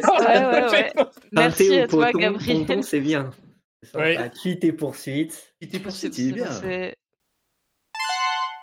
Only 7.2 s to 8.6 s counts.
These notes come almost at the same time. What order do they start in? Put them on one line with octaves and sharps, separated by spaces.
A5 C6 F#6 F#5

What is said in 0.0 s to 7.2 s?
ouais, ouais, ouais. Un Merci à toi, poton, Gabriel. c'est bien. C'est Oui. Qui tes poursuites C'était pour C'est- City, bien. c'est-